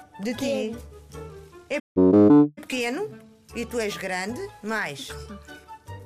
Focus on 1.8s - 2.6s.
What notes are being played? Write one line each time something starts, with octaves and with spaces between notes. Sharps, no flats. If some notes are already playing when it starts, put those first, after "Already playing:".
F#2
G#2
D3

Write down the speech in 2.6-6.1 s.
pequeno? E tu és grande? Mais?